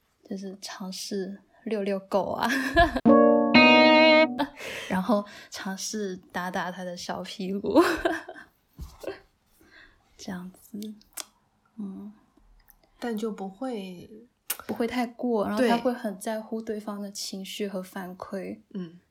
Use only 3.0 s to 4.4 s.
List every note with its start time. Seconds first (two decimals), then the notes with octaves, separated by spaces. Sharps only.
3.06 A#3 D4 C#5
3.55 B3 D#4